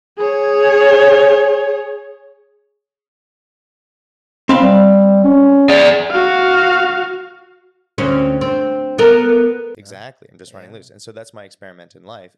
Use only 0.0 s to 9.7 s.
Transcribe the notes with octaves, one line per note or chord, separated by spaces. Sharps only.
G#4 C#5
C4 F5 B5
G3
C#4
G#4 D5
F#4 F5
D2 C4 C#4
C4
B3 A4 A#4